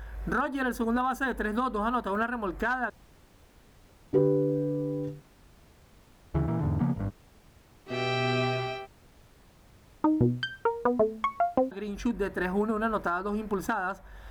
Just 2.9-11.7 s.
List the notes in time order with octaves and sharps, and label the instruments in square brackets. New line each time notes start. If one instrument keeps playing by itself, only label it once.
[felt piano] D3 G4 B4
[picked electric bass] D2 C#3 E3
A#2 E3
E2 G#2 D3
C#3 F3 A#3 B3
G#1 G2
[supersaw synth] B2 [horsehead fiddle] G4 [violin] E5 G5
[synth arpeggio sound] D#4
B2
G6
A#4
B3
A3
C#6
F5
C4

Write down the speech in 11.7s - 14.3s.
Green Shoot de 3-1, una anotada, dos impulsadas.